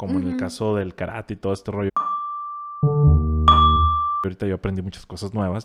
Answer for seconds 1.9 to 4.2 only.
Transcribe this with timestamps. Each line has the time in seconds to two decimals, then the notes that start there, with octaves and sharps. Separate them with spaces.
1.96 D6
2.83 D3
3.07 D#2
3.48 D6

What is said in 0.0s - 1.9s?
Como en el caso del karate y todo este rollo.